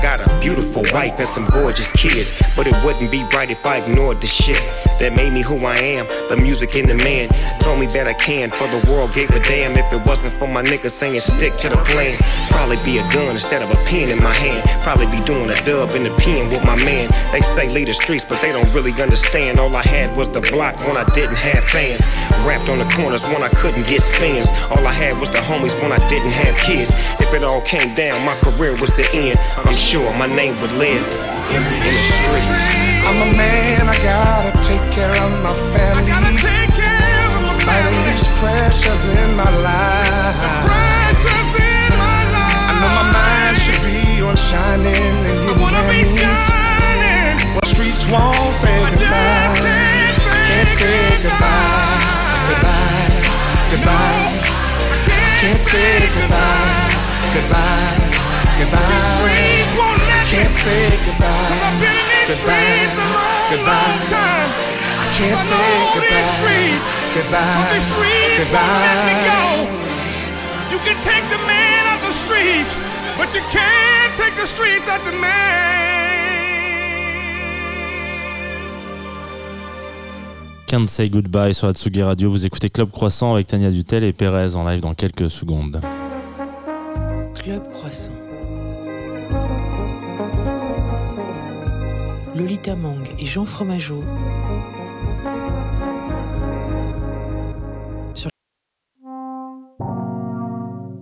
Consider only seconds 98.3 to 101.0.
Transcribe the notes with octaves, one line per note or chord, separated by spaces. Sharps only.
C4
A2 C3 F#3 A#3